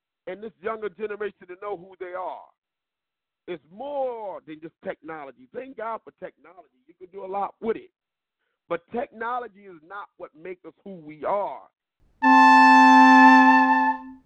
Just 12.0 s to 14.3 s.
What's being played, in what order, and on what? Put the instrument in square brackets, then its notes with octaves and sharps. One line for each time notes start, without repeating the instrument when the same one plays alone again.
[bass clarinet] C4 [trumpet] A5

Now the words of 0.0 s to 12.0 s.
and this younger generation to know who they are. It's more than just technology. Thank God for technology. You can do a lot with it. But technology is not what makes us who we are.